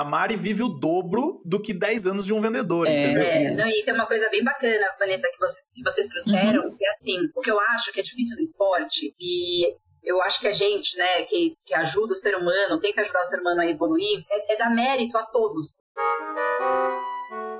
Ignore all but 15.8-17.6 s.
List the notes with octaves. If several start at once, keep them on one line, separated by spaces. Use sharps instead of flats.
G#4 A#4 C#5
D#4
B4 D5 D#5 A5
C4 F#4 G4 B5 D#6
B5
A3 F#4